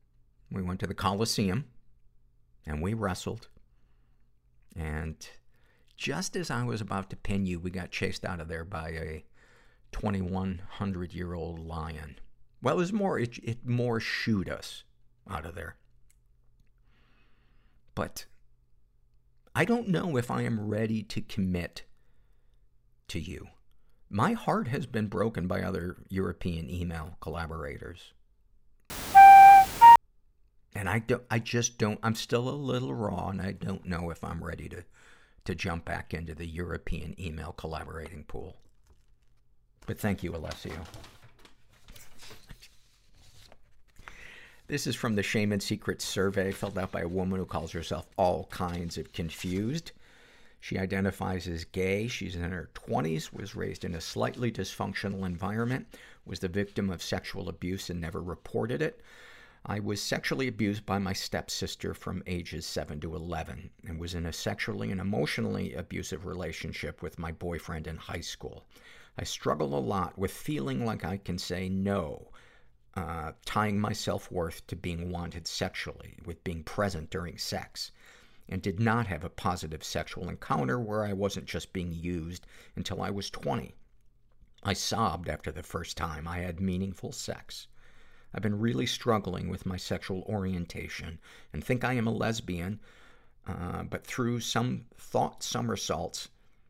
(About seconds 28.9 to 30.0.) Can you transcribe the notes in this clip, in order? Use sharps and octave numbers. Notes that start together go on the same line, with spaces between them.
G5
A#5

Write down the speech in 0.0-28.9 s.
We went to the Coliseum and we wrestled. And just as I was about to pin you, we got chased out of there by a 2100 year old lion. Well, it was more, it, it more shoot us out of there. But I don't know if I am ready to commit to you. My heart has been broken by other European email collaborators.